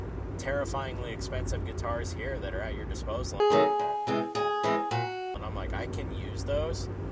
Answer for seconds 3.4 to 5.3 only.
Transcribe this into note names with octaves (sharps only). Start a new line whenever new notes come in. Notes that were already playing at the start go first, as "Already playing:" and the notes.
Already playing: G#4
C3 D#3 F#3 A3
D2
C3 E3 G#3 C4
D2 G#4
C3 E3 G#3 C4
A#2 F#4